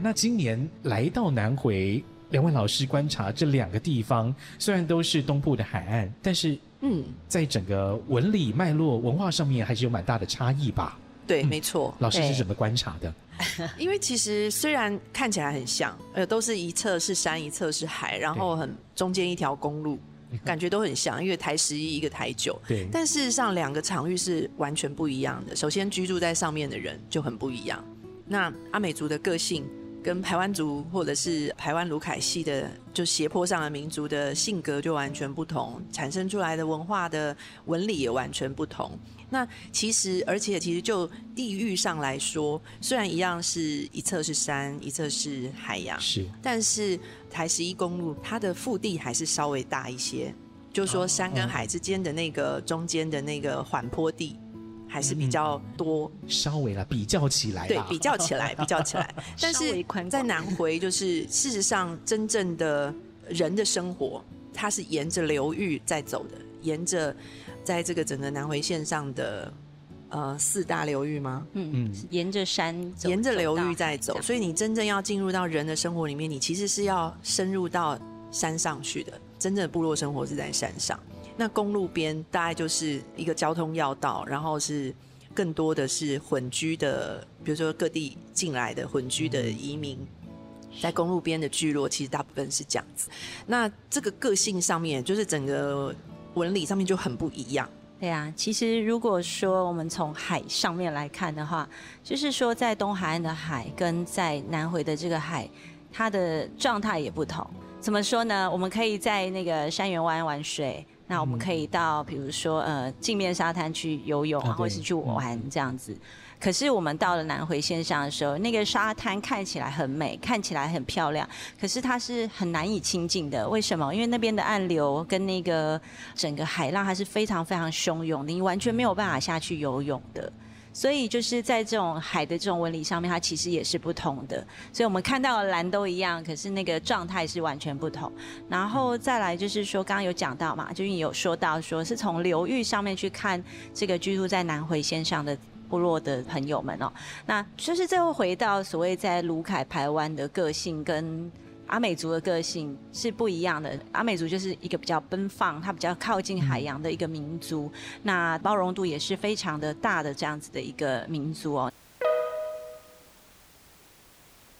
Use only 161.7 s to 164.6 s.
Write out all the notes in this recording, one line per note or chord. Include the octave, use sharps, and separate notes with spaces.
B4 D#5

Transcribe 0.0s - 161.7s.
那今年来到南回，两位老师观察这两个地方，虽然都是东部的海岸，但是嗯，在整个纹理脉络文化上面还是有蛮大的差异吧？对，没错。老师是怎么观察的？因为其实虽然看起来很像，呃，都是一侧是山，一侧是海，然后很中间一条公路，感觉都很像，因为台十一一个台九，对。但事实上，两个场域是完全不一样的。首先，居住在上面的人就很不一样。那阿美族的个性。跟台湾族或者是台湾卢凯系的，就斜坡上的民族的性格就完全不同，产生出来的文化的纹理也完全不同。那其实，而且其实就地域上来说，虽然一样是一侧是山，一侧是海洋，是，但是台十一公路它的腹地还是稍微大一些，就是说山跟海之间的那个中间的那个缓坡地。还是比较多，嗯、稍微啦，比较起来，对，比较起来，比较起来。但是在南回，就是事实上，真正的人的生活，它是沿着流域在走的，沿着在这个整个南回线上的呃四大流域吗？嗯嗯，沿着山走，沿着流域在走，所以你真正要进入到人的生活里面，你其实是要深入到山上去的。真正的部落生活是在山上。那公路边大概就是一个交通要道，然后是更多的是混居的，比如说各地进来的混居的移民，在公路边的聚落，其实大部分是这样子。那这个个性上面，就是整个纹理上面就很不一样。对啊，其实如果说我们从海上面来看的话，就是说在东海岸的海跟在南回的这个海，它的状态也不同。怎么说呢？我们可以在那个山园湾玩水。那我们可以到，比如说，呃，镜面沙滩去游泳啊，或是去玩这样子。可是我们到了南回线上的时候，那个沙滩看起来很美，看起来很漂亮，可是它是很难以亲近的。为什么？因为那边的暗流跟那个整个海浪，它是非常非常汹涌的，你完全没有办法下去游泳的。所以就是在这种海的这种纹理上面，它其实也是不同的。所以我们看到的蓝都一样，可是那个状态是完全不同。然后再来就是说，刚刚有讲到嘛，就是你有说到说是从流域上面去看这个居住在南回线上的部落的朋友们哦，那就是最后回到所谓在鲁凯排湾的个性跟。阿美族的个性是不一样的。阿美族就是一个比较奔放，它比较靠近海洋的一个民族，那包容度也是非常的大的这样子的一个民族哦。